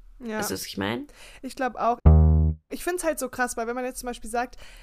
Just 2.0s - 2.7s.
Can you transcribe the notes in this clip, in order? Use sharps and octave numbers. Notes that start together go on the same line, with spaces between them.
D#2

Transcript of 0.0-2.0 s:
Ja. Weißt du, was ich meine? Ich glaube auch.